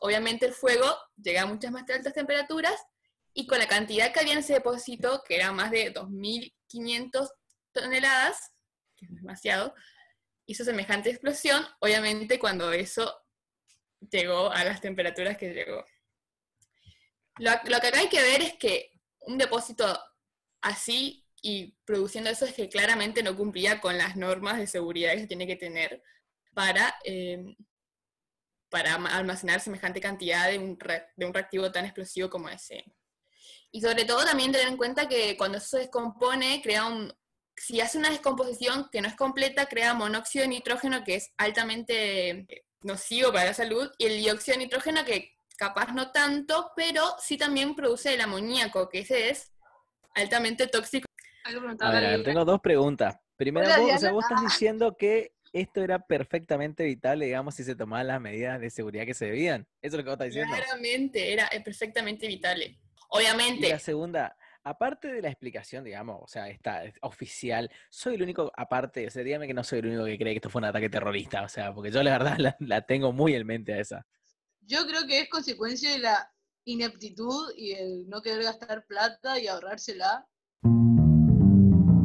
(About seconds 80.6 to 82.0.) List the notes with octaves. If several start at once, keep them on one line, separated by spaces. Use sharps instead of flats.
A#2
D#2
B1
G2
F2
A#1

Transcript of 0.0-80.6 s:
Obviamente el fuego llega a muchas más altas temperaturas y con la cantidad que había en ese depósito, que era más de 2.500 toneladas, que es demasiado, hizo semejante explosión, obviamente cuando eso llegó a las temperaturas que llegó. Lo, lo que acá hay que ver es que un depósito así y produciendo eso es que claramente no cumplía con las normas de seguridad que se tiene que tener para, eh, para almacenar semejante cantidad de un, re- de un reactivo tan explosivo como ese. Y sobre todo también tener en cuenta que cuando eso se descompone, crea un, si hace una descomposición que no es completa, crea monóxido de nitrógeno que es altamente nocivo para la salud, y el dióxido de nitrógeno que capaz no tanto, pero sí también produce el amoníaco, que ese es altamente tóxico. A ver, tengo dos preguntas. Primero, vos, o sea, vos estás diciendo que esto era perfectamente evitable, digamos, si se tomaban las medidas de seguridad que se debían. Eso es lo que vos estás diciendo. Claramente, era eh, perfectamente evitable. Y Obviamente, la segunda, aparte de la explicación, digamos, o sea, está es oficial, soy el único, aparte, o sea, dígame que no soy el único que cree que esto fue un ataque terrorista, o sea, porque yo la verdad la, la tengo muy en mente a esa. Yo creo que es consecuencia de la ineptitud y el no querer gastar plata y ahorrársela.